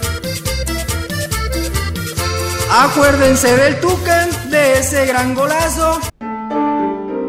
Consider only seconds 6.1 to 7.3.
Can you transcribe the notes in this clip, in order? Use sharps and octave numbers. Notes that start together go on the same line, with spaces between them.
A3
D4 A4 D5
G3
C4 D#4 A#4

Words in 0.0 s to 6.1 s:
Acuérdense del Tuca, de ese gran golazo.